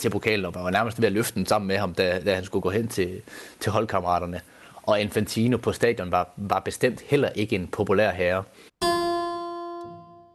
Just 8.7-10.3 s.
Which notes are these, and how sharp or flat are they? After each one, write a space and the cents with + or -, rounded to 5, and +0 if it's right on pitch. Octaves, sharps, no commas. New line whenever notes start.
F4 -25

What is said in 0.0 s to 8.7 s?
til pokalen, og var nærmest ved at løfte den sammen med ham, da, da han skulle gå hen til, til holdkammeraterne. Og Infantino på stadion var, var bestemt heller ikke en populær herre.